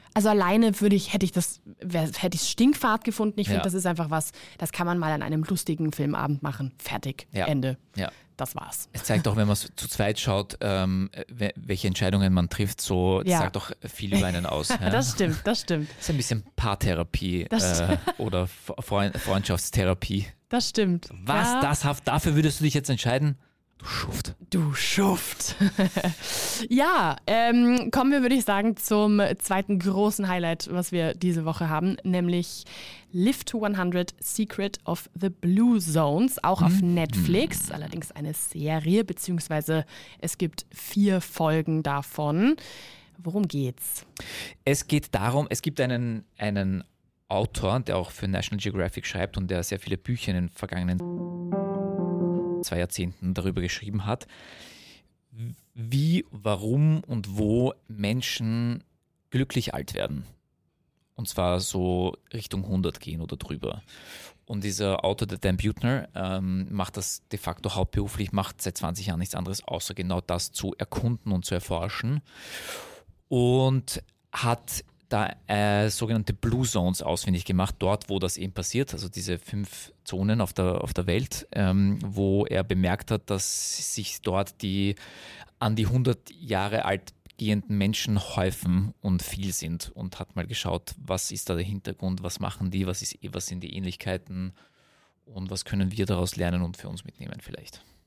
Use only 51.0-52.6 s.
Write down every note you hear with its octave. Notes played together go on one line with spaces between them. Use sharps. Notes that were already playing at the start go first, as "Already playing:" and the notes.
Already playing: F3
F3
G3
G3
F3
F3
F3